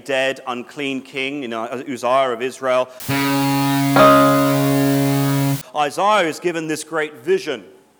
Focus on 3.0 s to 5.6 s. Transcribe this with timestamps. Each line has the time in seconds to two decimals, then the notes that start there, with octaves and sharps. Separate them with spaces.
3.09 C#3
3.96 G#3 C#4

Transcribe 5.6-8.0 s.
Isaiah is given this great vision